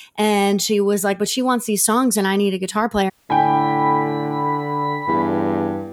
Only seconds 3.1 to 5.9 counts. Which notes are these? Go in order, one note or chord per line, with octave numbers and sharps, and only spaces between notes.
A2 D3 G5 G#5 B5
E2 G2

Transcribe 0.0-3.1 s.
and she was like, "But she wants these songs, and I need a guitar player."